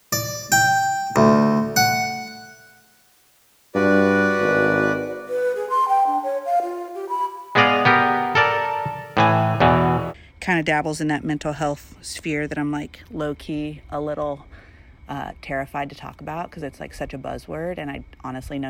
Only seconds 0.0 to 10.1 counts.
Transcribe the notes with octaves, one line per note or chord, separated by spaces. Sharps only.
D5
G5
D2
F#5
G2 F#4 B4 D5
G#1
B4
G#4
C6
G5
D4
C#5
F5
F4
G4
B5
G#3 B3 G#4 D5 D#5 F5
B3 G4 A#4
A4 A#4 D5 A5
A2 E3 G#5
E2 B2 E3